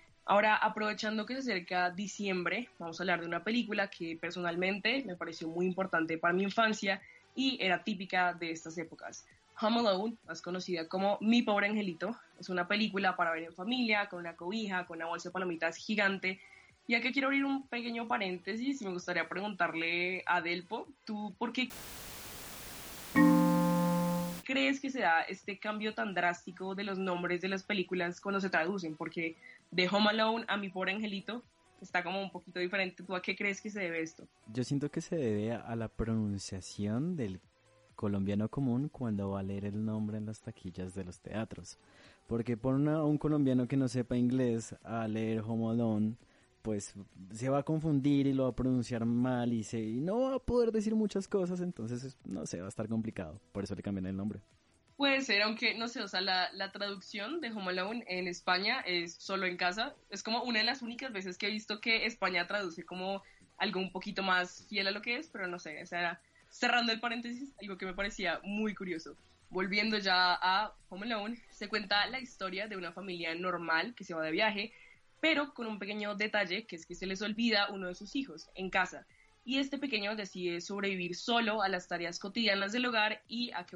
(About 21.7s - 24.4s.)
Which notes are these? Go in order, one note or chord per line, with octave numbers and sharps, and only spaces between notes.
F3 B3 D4 A#6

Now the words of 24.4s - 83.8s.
crees que se da este cambio tan drástico de los nombres de las películas cuando se traducen? Porque de Home Alone a Mi Pobre Angelito está como un poquito diferente. ¿Tú a qué crees que se debe esto? Yo siento que se debe a la pronunciación del colombiano común cuando va a leer el nombre en las taquillas de los teatros. Porque por un colombiano que no sepa inglés a leer Home pues se va a confundir y lo va a pronunciar mal y, se, y no va a poder decir muchas cosas, entonces no sé, va a estar complicado. Por eso le cambian el nombre. Puede ser, aunque no sé, o sea, la, la, traducción de Home Alone en España es solo en casa. Es como una de las únicas veces que he visto que España traduce como algo un poquito más fiel a lo que es, pero no sé, o sea, cerrando el paréntesis, algo que me parecía muy curioso. Volviendo ya a Home Alone, se cuenta la historia de una familia normal que se va de viaje pero con un pequeño detalle que es que se les olvida uno de sus hijos en casa y este pequeño decide sobrevivir solo a las tareas cotidianas del hogar y a que